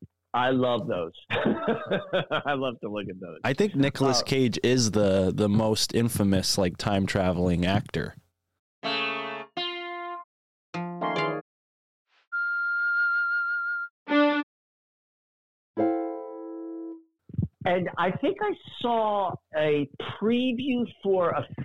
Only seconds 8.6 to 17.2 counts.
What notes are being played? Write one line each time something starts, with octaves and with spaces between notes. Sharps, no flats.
C#3 A3 A#3
F4
F3
D#3 A3 A#3 C#4 C#5 C6
D#3 E3 G#4 D5 F5
F6
D4
E4 A4 C5 F5 G5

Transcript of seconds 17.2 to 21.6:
And I think I saw a preview for a